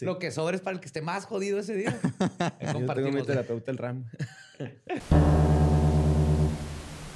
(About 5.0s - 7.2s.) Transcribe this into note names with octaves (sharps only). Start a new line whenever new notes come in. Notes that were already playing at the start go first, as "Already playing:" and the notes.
D#2 D3